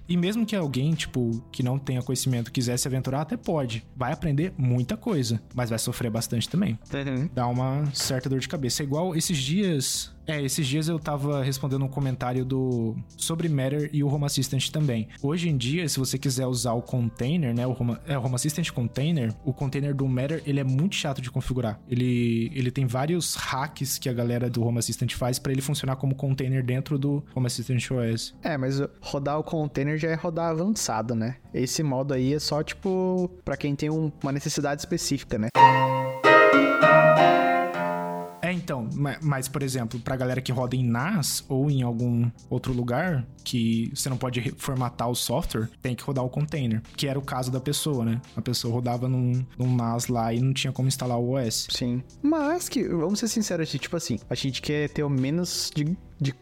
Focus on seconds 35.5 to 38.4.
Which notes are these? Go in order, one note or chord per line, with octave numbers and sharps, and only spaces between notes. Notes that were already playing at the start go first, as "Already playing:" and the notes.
C3 C5 G#5 A#5
E4 G#4 A#4 C5 D#5
C#4
E2 D#3 A#3 D#5
F#3 C4 D4 F4
F2